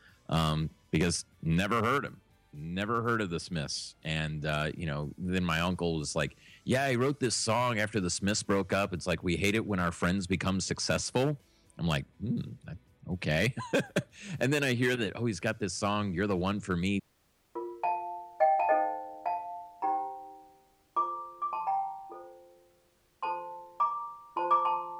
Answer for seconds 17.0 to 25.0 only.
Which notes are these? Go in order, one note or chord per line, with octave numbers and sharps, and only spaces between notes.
F4 A#4
F5 A5
D#5 G5
F5 A5
D#4 A4 C5 D#5 G5
F5 A5
D#4 G4 C5 G5 A#5
F4 A4 C5 A#5 D6
D6
A5 C6
G5 A#5
F4 A4 C5
F4 A4 C5 A5 C6
A#5 D6
F4 C5 A5 C6
A#5 D6
A5 C6